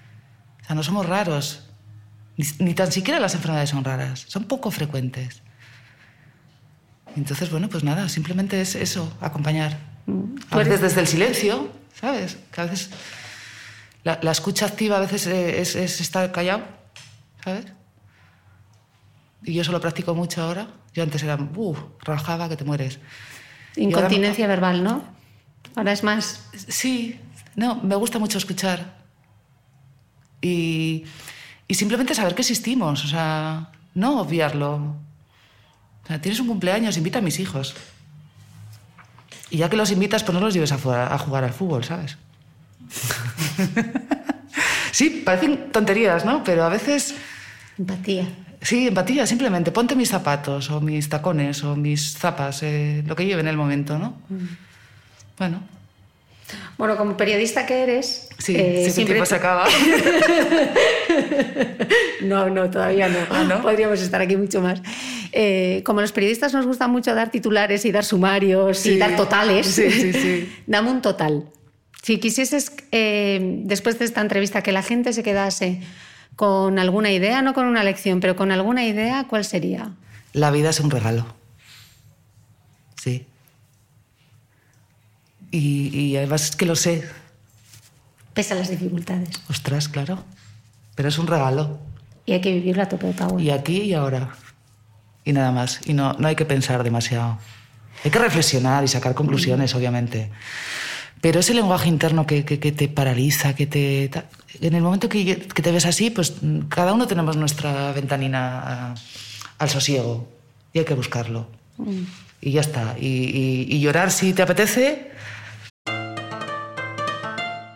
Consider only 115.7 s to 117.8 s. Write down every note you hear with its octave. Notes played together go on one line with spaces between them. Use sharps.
A2 F5
D#5
A3
D#5
D5
A2 C5
D5
D#5
A3
F5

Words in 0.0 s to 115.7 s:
O sea, no somos raros. Ni, ni, tan siquiera las enfermedades son raras, son poco frecuentes. Entonces, bueno, pues nada, simplemente es eso, acompañar. A veces desde el silencio, ¿sabes? Que a veces la, la escucha activa a veces es, es, estar callado, ¿sabes? Y yo eso lo practico mucho ahora. Yo antes era, uh, rajaba que te mueres. Incontinencia ahora, verbal, ¿no? Ahora es más. Sí, no, me gusta mucho escuchar. Y, y simplemente saber que existimos, o sea, no obviarlo. O sea, tienes un cumpleaños, invita a mis hijos. Y ya que los invitas, pues no los lleves a, jugar, a jugar al fútbol, ¿sabes? sí, parecen tonterías, ¿no? Pero a veces... Empatía. Sí, empatía, simplemente. Ponte mis zapatos o mis tacones o mis zapas, eh, lo que lleve en el momento, ¿no? Mm. Bueno. Bueno, como periodista que eres... Sí, eh, siempre tiempo se acaba. no, no, todavía no. ¿Ah, no? Podríamos estar aquí mucho más. Eh, como los periodistas nos gusta mucho dar titulares y dar sumarios sí. y dar totales, sí, sí, sí. dame un total. Si quisieses, eh, después de esta entrevista, que la gente se quedase con alguna idea, no con una lección, pero con alguna idea, ¿cuál sería? La vida es un regalo. Sí. Y, y además es que lo sé. Pese a las dificultades. Ostras, claro. Pero es un regalo. Y hay que vivirlo a tope de power. Y aquí y ahora. Y nada más. Y no, no hay que pensar demasiado. Hay que reflexionar y sacar conclusiones, mm. obviamente. Pero ese lenguaje interno que, que, que, te paraliza, que te... En el momento que, que, te ves así, pues cada uno tenemos nuestra ventanina a, al sosiego. Y hay que buscarlo. Mm. Y ya está. Y, y, y llorar si te apetece